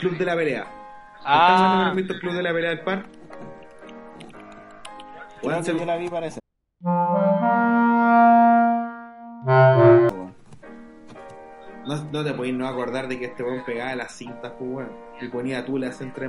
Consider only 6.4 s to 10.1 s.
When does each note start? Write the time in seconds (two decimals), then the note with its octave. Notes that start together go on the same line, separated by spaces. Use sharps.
6.83 F3
7.12 G3
7.41 A#3
9.44 C3
9.74 A#2